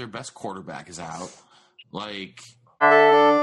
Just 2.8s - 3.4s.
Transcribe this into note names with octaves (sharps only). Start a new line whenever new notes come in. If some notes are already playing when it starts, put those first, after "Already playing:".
Already playing: D3 E5
A4
D4